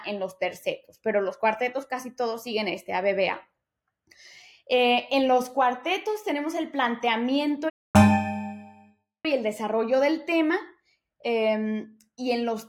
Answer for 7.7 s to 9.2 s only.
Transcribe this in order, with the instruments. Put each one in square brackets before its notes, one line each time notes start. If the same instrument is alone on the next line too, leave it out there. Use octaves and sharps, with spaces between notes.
[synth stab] G2 G#3 G5 A5 A6 D#7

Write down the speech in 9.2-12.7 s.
y el desarrollo del tema. Em, y en los